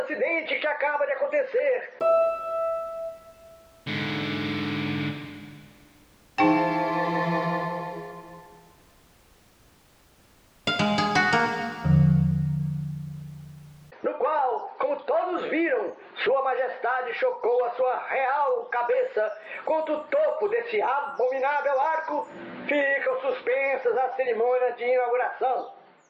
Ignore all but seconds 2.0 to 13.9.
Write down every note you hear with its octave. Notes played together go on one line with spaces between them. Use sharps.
E5
G#2 D3
E3 D#4 F4 G#4 C5 G5 A5
F5
G#3
G#4
F#4
A#3
E2 D3 F3